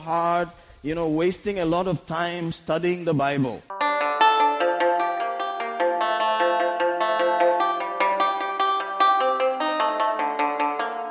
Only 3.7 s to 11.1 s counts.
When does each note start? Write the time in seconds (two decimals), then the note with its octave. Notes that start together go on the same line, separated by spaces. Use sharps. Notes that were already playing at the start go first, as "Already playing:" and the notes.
Already playing: G3
3.81 D4
4.01 D3
4.21 A4
4.40 D4
4.60 F3
4.80 F3
5.00 G4
5.20 A#3
5.40 G4
5.60 A#3
5.80 F3
6.01 A3
6.20 A3
6.40 F3
6.60 F3
6.80 F3
7.01 A3
7.19 F3
7.40 F3
7.60 G4
7.80 G3
8.00 G3
8.20 G4
8.40 G4
8.60 G4
8.80 G3
9.00 G4
9.20 C4
9.40 C4
9.60 D#4
9.80 A3
10.00 A3
10.19 D3
10.39 D3
10.60 D3
10.79 A#3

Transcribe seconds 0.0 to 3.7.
hard, you know, wasting a lot of time studying the Bible.